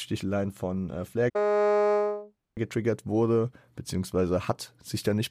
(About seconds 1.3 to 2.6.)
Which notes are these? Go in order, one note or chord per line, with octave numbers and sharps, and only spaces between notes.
G#3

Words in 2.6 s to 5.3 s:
getriggert wurde, beziehungsweise hat sich da nicht